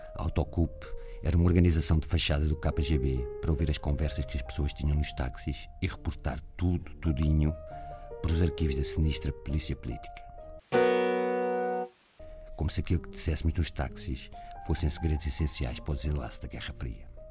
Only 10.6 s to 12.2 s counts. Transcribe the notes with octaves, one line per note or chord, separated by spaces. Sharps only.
F#3 B3 A#4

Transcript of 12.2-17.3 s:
Como se aquilo que disséssemos nos táxis fossem segredos essenciais para o desenlace da Guerra Fria.